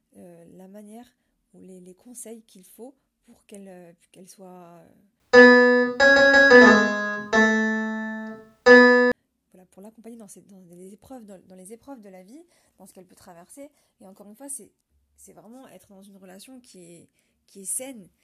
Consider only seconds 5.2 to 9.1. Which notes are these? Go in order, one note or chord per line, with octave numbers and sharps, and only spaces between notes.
B3
C#4
C#4
C#4
B3
A3
G#3
A3
B3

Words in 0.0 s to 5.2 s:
euh, la manière ou les, les conseils qu'il faut pour qu'elle euh, qu'elle soit